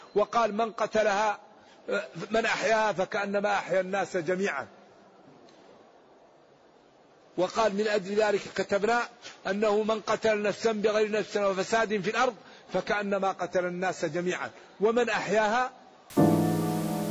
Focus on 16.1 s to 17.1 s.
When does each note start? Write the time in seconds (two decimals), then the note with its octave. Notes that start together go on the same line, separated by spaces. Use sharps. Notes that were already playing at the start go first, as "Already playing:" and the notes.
16.17 G#2 E3 A3 D4 F4